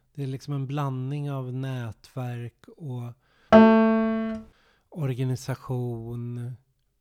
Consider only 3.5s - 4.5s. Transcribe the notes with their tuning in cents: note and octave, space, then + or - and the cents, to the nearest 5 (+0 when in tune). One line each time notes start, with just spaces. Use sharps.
A3 +20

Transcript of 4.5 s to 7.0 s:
organisation.